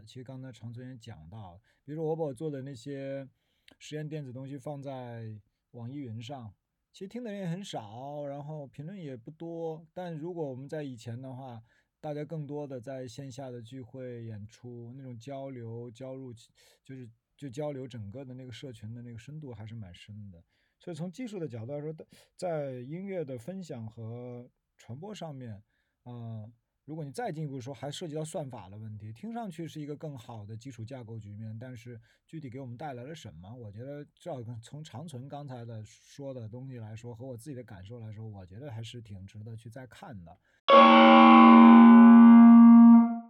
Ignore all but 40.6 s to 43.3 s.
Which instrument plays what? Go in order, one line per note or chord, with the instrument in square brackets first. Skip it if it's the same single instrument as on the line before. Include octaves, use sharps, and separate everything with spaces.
[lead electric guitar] A#3 C#5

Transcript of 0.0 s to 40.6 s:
其实刚才长春也讲到，比如说我把我做的那些实验电子东西放在网易云上，其实听的人也很少，然后评论也不多。但如果我们在以前的话，大家更多的在线下的聚会、演出那种交流、交入，就是。就交流整个的那个社群的那个深度还是蛮深的，所以从技术的角度来说，在音乐的分享和传播上面，嗯，如果你再进一步说，还涉及到算法的问题，听上去是一个更好的基础架构局面，但是具体给我们带来了什么？我觉得，至少从长存刚才的说的东西来说，和我自己的感受来说，我觉得还是挺值得去再看的。